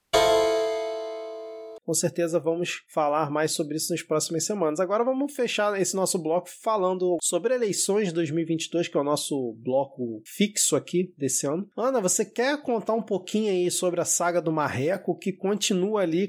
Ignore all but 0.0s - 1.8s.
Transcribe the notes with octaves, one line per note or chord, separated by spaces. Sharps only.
E4 F4 A4 C5 D#5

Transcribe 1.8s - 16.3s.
com certeza vamos falar mais sobre isso nas próximas semanas. Agora vamos fechar esse nosso bloco falando sobre eleições de 2022, que é o nosso bloco fixo aqui desse ano. Ana, você quer contar um pouquinho aí sobre a saga do Marreco, que continua ali,